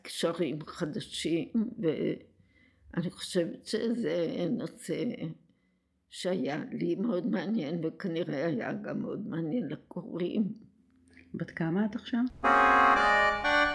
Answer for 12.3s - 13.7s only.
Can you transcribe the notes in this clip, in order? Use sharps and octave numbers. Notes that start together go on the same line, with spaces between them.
A#3 C4 C#4 F#4 G#4
G#3 D5 D#5 D6
D4 D5 F#5 G5 C#6